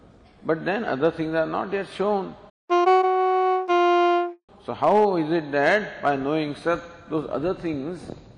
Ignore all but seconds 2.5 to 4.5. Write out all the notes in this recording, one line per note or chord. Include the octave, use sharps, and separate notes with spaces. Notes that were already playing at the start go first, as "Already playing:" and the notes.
F4
F#4
F#4
F4